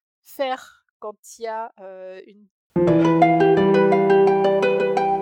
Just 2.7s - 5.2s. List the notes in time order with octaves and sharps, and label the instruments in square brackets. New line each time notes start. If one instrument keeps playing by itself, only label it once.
[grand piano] F3
[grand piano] E3 [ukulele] D5
[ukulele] B4
F5
G4
[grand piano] G3 [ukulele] D5
[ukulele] B4
F5
G4
G5
D5
B4
B4
G5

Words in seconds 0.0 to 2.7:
faire quand il y a une